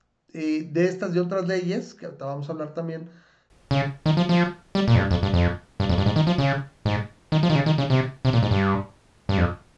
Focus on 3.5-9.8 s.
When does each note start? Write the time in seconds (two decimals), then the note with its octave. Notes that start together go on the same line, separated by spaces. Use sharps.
3.71 C#3
4.06 D#3
4.17 F3
4.29 F3
4.75 G3
4.88 A#2
4.95 F2
4.99 G2
5.11 F2
5.23 G2
5.34 F2
5.80 G2
5.89 F2
5.98 G2
6.06 G#2
6.16 D#3
6.27 F3
6.38 C#3
6.85 G#2
7.32 D#3
7.43 F3
7.50 D#3
7.55 C#3
7.66 D#3
7.78 C#3
7.90 C3
8.25 C3
8.33 A#2
8.43 G#2
8.51 G2
9.29 G2
9.38 F2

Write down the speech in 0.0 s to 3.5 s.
eh, de estas y otras leyes, que ahorita vamos a hablar también,